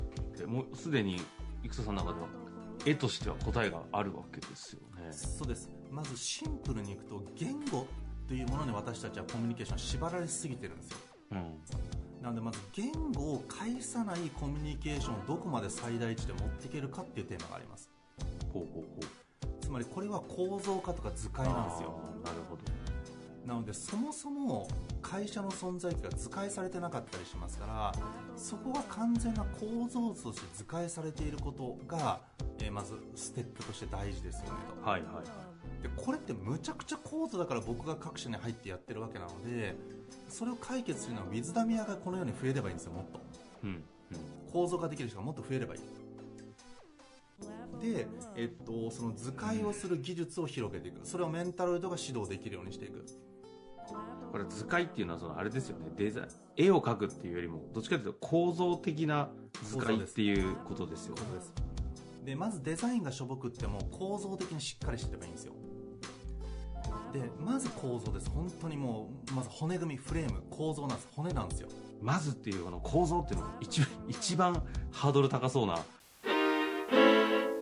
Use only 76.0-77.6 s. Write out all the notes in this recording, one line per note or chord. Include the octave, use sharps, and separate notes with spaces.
D#4 F4 G4 A#4
A3 C4 C#4 E4 A4 C#5